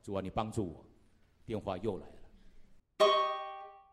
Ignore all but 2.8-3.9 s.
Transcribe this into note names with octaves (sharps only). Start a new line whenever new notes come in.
G4 D#5 C#6